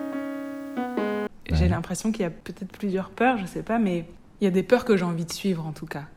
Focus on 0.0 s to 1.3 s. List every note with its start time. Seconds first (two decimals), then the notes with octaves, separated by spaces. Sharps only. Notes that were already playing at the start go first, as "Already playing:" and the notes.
Already playing: C#4 D#4
0.12 C#4
0.77 B3
0.97 G#3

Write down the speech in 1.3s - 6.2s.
j'ai l'impression qu'il y a peut-être plusieurs peurs, je ne sais pas, mais il y a des peurs que j'ai envie de suivre, en tout cas.